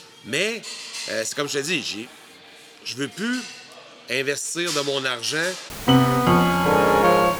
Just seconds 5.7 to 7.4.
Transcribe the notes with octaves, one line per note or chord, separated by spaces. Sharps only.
C3 B3 F#7
F2 C#4
G#2 D3 G#4 A#4
F3 C#5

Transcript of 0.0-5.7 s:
Mais euh, c'est comme je te dis, j'ai, je veux plus investir de mon argent